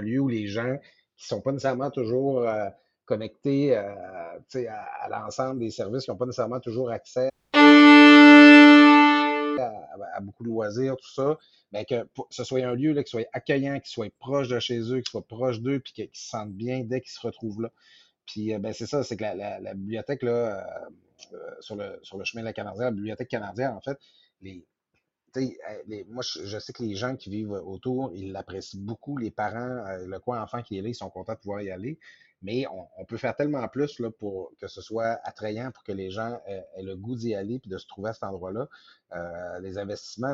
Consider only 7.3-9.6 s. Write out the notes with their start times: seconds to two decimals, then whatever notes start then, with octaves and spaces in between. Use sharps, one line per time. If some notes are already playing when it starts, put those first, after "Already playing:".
7.54 D4 A4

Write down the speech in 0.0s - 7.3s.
lieu où les gens qui sont pas nécessairement toujours euh, connectés euh, à, à l'ensemble des services, qui n'ont pas nécessairement toujours accès